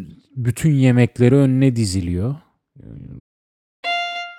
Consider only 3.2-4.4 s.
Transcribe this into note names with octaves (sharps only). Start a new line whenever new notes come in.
F5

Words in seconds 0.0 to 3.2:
bütün yemekleri önüne diziliyor.